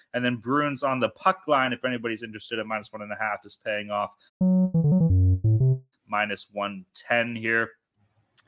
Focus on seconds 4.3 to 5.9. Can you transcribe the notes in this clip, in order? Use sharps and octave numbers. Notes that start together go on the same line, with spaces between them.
F#3
E3
D3
F#3
E3
F#2
A2
C3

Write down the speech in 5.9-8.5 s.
minus 110 here.